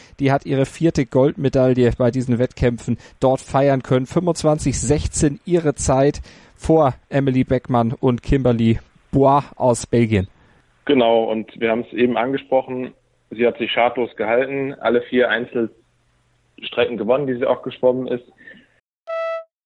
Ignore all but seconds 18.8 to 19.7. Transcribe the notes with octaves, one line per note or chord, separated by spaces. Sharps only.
E5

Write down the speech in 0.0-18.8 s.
Die hat ihre vierte Goldmedaille bei diesen Wettkämpfen dort feiern können. 25-16 ihre Zeit vor Emily Beckmann und Kimberly Bois aus Belgien. Genau, und wir haben es eben angesprochen. Sie hat sich schadlos gehalten, alle vier Einzelstrecken gewonnen, die sie auch geschwommen ist.